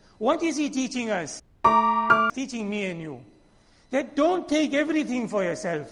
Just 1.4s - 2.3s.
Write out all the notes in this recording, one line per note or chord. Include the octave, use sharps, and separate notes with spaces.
A3 A#5 D6
A3 D6 F6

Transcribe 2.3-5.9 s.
Teaching me and you. That don't take everything for yourself.